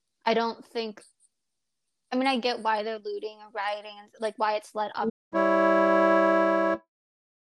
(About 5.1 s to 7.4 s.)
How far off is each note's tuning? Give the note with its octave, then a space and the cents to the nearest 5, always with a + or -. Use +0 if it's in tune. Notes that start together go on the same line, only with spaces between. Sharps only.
G3 +0 E4 +0 C#5 +0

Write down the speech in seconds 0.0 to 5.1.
I don't think I mean I get why they're looting and rioting and like why it's led up